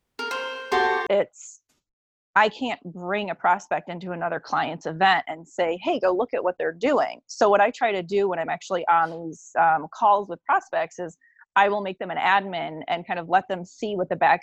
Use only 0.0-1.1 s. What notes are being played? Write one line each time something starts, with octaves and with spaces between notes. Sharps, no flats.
A#4
C5
F#4 G4 A4 C6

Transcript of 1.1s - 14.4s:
It's I can't bring a prospect into another client's event and say, hey, go look at what they're doing. So, what I try to do when I'm actually on these um, calls with prospects is I will make them an admin and kind of let them see what the back